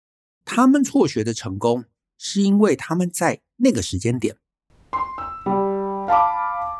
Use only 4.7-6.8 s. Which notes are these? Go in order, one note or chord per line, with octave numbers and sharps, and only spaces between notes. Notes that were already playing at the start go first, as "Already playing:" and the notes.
C6
E6
G3
F5 A5 B5 D6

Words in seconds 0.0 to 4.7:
他们辍学的成功，是因为他们在那个时间点，